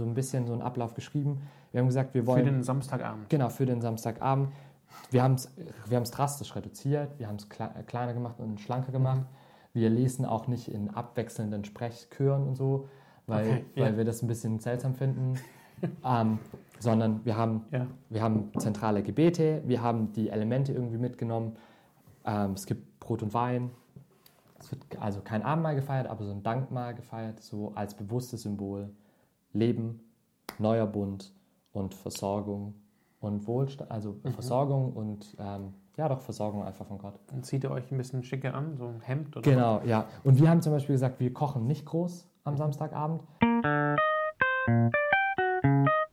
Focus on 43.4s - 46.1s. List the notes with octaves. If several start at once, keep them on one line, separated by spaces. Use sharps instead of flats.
A#3
D3
D#5
C5
A#2
D5
G5
F#4
C#3
D#5